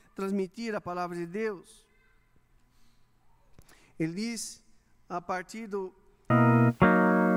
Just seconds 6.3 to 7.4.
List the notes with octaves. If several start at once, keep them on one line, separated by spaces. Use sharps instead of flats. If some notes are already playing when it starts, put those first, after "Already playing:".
Already playing: B2 A#3 E4 A#4 D#5
F#3 A#3 D#4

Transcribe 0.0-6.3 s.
transmitir a palavra de Deus. Ele diz, a partir do,